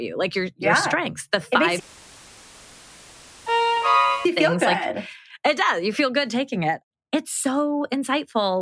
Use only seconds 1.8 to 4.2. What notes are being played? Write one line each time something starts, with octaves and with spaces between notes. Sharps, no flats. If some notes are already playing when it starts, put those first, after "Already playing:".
A#4
C#5 F5 B5 D#6